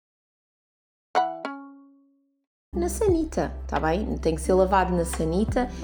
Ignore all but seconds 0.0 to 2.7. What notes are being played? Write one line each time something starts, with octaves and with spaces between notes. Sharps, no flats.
E3 F#5 B5
C#4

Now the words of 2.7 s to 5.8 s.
Na sanita, tá bem? Tem que ser lavado na sanita